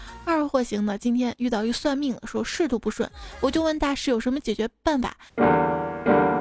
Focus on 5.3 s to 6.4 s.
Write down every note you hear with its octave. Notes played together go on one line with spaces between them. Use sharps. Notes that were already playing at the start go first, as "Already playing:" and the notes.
E2 D3 G3 A#3
E2 D3 G3 A#3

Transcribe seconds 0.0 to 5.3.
二货型的，今天遇到一算命的，说仕途不顺，我就问大师有什么解决办法。